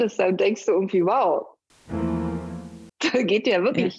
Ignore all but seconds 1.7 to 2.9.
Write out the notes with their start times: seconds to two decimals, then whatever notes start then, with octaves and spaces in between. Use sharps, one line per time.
1.89 E2 E3 F3 A3 A#3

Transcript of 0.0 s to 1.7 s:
Das dann denkst du irgendwie, wow,